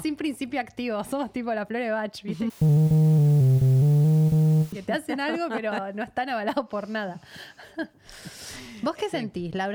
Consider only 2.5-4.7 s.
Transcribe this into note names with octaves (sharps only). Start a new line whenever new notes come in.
D#3
D3
D#3
D#3
D3
C3
C3
D3
D#3
D#3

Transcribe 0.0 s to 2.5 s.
Sin principio activo, somos tipo la flor de Bach, ¿viste?